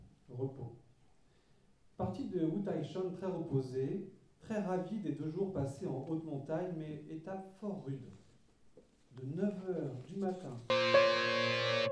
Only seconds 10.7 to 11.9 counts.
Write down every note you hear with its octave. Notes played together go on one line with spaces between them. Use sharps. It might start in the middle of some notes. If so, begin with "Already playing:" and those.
Already playing: A#2 C5
C#5